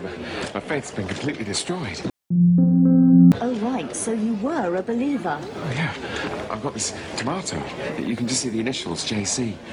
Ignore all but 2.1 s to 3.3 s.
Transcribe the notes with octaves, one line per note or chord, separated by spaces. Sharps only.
F3
C4
C4
F3